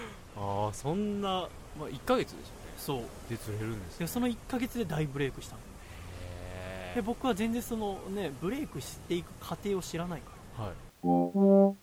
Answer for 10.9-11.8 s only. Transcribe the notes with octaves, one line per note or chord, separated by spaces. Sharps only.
F2 G5
G3